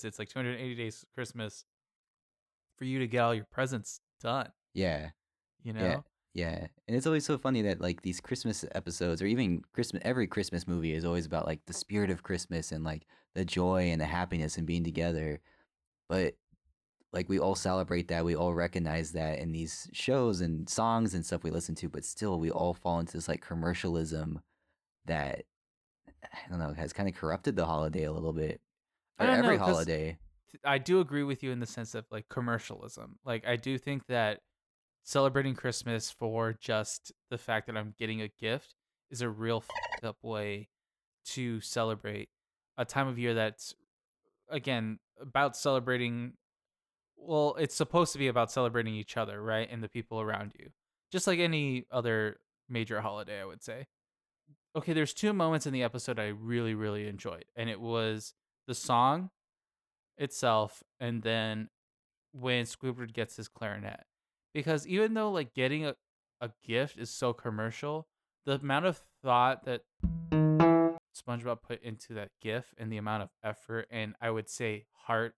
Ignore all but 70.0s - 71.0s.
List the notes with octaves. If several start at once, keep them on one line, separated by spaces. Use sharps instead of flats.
E3
D#3
E3